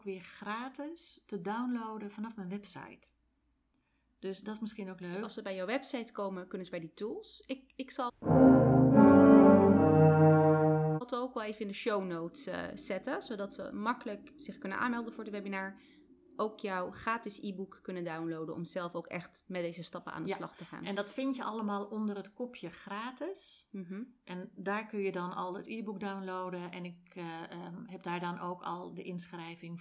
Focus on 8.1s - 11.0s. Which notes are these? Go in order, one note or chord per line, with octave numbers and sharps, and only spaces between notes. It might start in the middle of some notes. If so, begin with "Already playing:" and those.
D#2 C3
G1 G3 A3 C#4
D#3